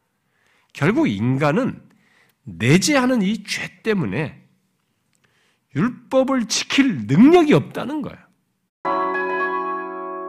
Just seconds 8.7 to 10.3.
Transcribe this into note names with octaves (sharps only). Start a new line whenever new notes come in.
F#3 C#4 E4 B5
G#5
B5
C#6